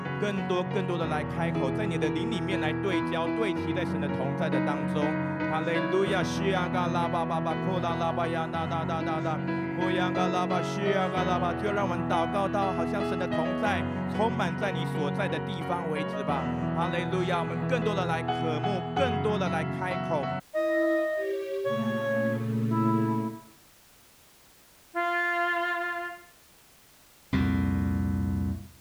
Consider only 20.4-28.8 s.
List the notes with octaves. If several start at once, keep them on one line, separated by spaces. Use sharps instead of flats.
E4 D#5 E5
G4 C#5
A#2 C#3 A3 C#5
E4
F4
C2 F2 A#2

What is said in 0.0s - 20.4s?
更多更多的来开口，在你的灵里面来对焦对齐，在神的同在的当中。哈利路亚，西呀，嘎拉巴巴巴库拉拉巴呀，啦啦啦啦啦。乌央嘎拉巴西呀嘎拉巴，就让我们祷告到好像神的同在充满在你所在的地方为止吧。哈利路亚，我们更多的来渴慕，更多的来开口。